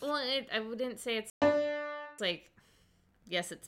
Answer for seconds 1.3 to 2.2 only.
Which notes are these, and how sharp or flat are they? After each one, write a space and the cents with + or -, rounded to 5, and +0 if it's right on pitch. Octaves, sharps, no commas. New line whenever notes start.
D4 +5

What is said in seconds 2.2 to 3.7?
like, yes, it's